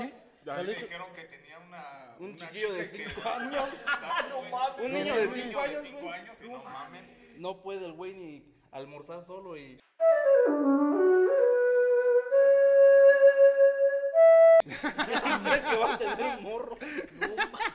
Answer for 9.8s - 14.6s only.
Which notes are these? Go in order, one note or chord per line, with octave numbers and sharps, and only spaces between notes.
E5
D5
C#5
B4
D4
C#4
D4
G#4
F#4
C#5
B4
C#5
E5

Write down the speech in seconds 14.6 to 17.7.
¿Crees que va a tener un morro?